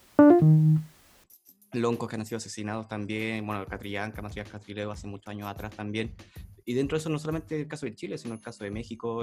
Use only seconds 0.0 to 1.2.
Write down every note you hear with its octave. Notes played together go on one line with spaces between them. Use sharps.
D4
F4
D#3